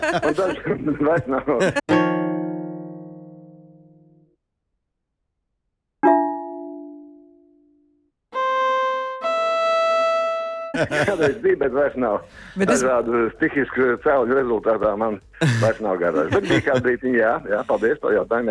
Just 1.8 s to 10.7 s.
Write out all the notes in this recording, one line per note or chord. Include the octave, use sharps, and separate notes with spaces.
D#3 F3 C#5
D4 F4 E5
C5
E5